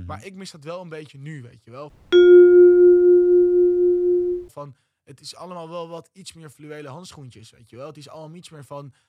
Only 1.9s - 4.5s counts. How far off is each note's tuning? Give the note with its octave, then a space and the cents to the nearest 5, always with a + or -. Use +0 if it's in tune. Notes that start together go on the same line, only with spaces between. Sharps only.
F4 +30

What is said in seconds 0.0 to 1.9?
Maar ik mis dat wel een beetje nu, weet je wel.